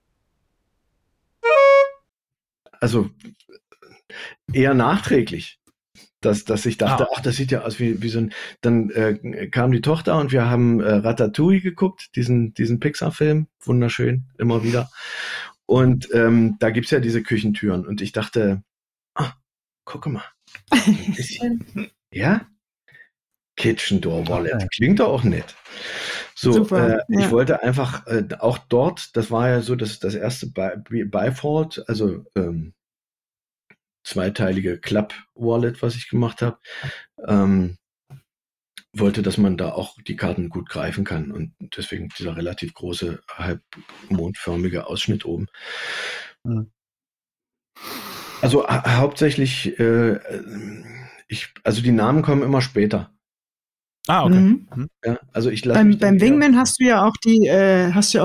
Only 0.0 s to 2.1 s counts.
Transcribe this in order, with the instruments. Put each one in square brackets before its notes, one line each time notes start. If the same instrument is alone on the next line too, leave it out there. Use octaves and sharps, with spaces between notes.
[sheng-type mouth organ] A#4
D#5
C#5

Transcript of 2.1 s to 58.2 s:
also eher nachträglich dass, dass ich dachte, ah. ach, das sieht ja aus wie, wie so ein. Dann äh, kam die Tochter und wir haben äh, Ratatouille geguckt, diesen, diesen Pixar-Film, wunderschön, immer wieder. Und ähm, da gibt's ja diese Küchentüren und ich dachte, ah, gucke mal, ein bisschen, ja, Kitchen Door Wallet, klingt doch auch nett. So, äh, ja. ich wollte einfach äh, auch dort, das war ja so das, das erste Biford, also ähm, zweiteilige Club-Wallet, was ich gemacht habe. Ähm, wollte, dass man da auch die Karten gut greifen kann und deswegen dieser relativ große, halbmondförmige Ausschnitt oben. Mhm. Also ha hauptsächlich, äh, ich, also die Namen kommen immer später. Ah, okay. Mhm. mhm. Ja, also ich beim, beim Wingman hast du ja auch die, äh, hast du ja